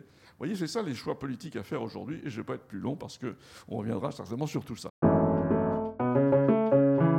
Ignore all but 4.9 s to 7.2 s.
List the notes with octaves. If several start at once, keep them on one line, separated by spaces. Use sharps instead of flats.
G#1 F#2 E3 A3
A3
B2 B3
C#3 C#4
C#3 C#4
A3
C#3 C#4
C#3 E3